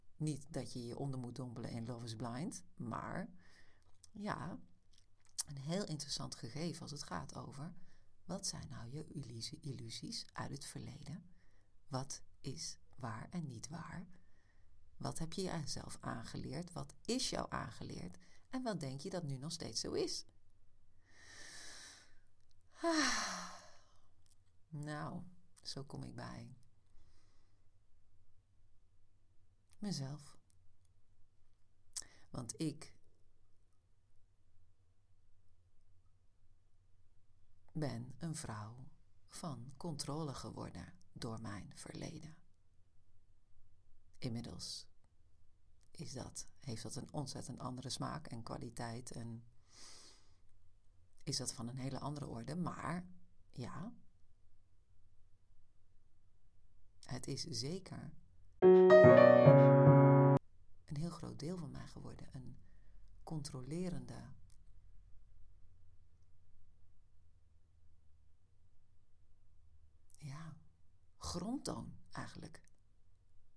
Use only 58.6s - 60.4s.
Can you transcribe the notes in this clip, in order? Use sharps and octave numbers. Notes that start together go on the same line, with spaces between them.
F#3
D#5
B2
C#5
D5
C#3 C#5
C#3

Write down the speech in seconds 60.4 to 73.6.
een heel groot deel van mij geworden. Een controlerende. Ja, grondtoon eigenlijk.